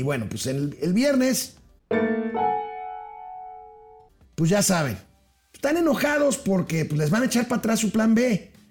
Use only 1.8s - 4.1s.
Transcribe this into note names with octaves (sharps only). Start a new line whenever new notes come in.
A3 A#3 A6 C#7
A4 F#5 G#5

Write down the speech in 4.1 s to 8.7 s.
pues ya saben, están enojados porque pues, les van a echar para atrás su plan B.